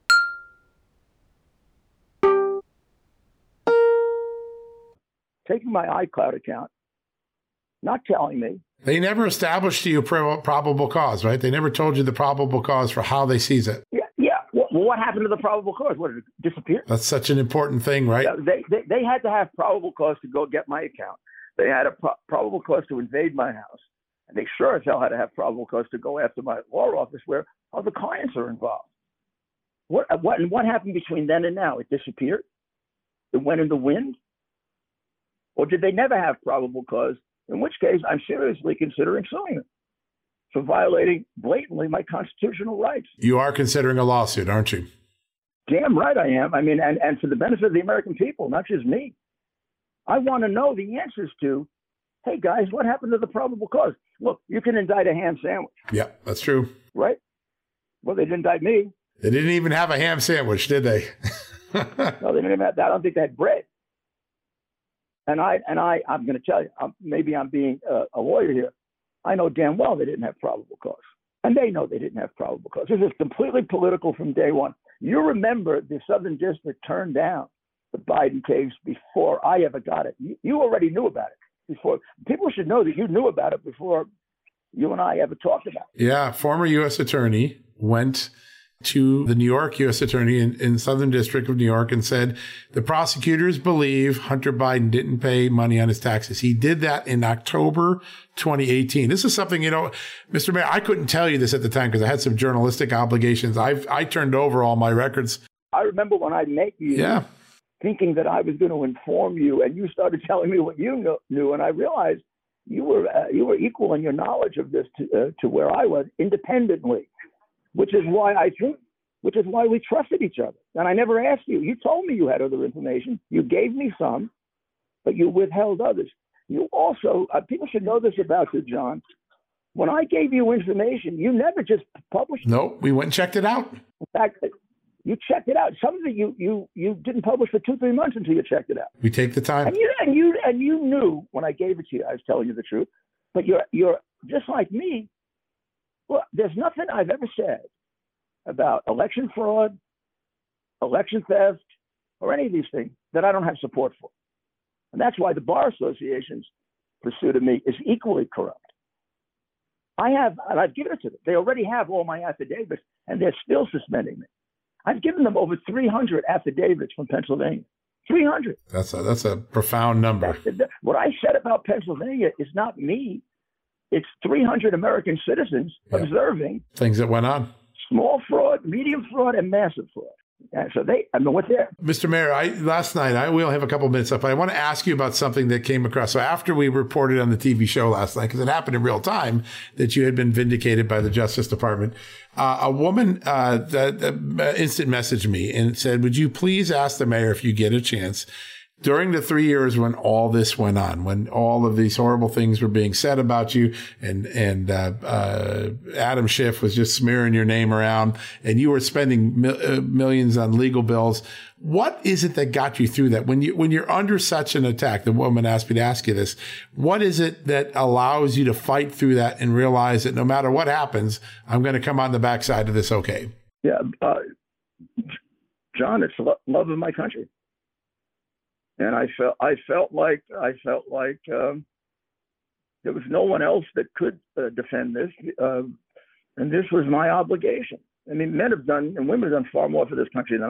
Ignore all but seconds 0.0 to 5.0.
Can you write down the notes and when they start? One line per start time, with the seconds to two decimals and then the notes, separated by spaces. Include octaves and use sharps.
0.10 F6
2.23 G4
3.67 A#4